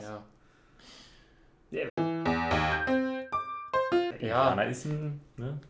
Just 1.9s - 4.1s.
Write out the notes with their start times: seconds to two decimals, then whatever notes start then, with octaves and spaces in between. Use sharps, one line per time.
1.97 E3
2.25 E2
2.51 D#2
2.72 G6
2.87 C4
3.32 D6
3.73 C5
3.92 F4